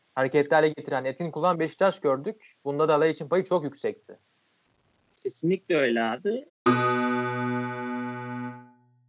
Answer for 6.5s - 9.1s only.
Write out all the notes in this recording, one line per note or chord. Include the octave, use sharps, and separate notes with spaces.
B2 D#6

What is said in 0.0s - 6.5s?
hareketlerle getiren, etkin kullanan Beşiktaş gördük. Bunda da Laiç'in payı çok yüksekti. Kesinlikle öyle abi.